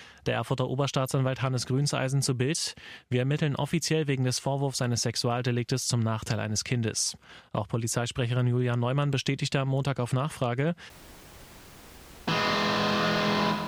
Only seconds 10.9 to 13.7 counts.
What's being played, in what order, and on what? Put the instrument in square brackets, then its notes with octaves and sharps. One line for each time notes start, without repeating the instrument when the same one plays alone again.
[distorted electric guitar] E3 G#3